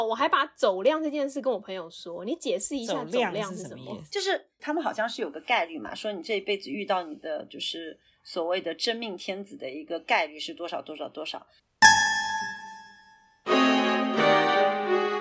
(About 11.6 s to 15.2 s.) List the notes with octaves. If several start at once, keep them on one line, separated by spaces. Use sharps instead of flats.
G#5 A5
A3 C4 F#4 C#5 D#5 G#5
D#3 G4 D5 F#5 G5
G#3
F#4 G#4